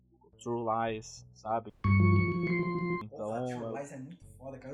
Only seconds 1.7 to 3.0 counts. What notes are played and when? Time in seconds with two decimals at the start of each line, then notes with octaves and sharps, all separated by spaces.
1.84 G2 C#6
2.00 F3
2.16 F3
2.32 F3
2.47 F3 C6
2.63 F3
2.79 F3